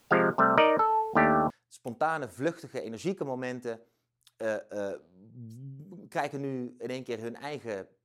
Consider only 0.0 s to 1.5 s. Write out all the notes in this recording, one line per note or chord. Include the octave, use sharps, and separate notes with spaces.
C3 F3 G#3 F5
C3 G3 A3
D#4 A#4 D5 D#5
A4
D#2 A3 D4 G4